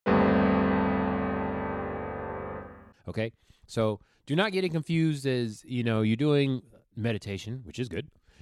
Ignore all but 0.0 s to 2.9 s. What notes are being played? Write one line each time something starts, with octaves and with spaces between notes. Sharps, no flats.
G1 D#2 G3 A3 C4 B4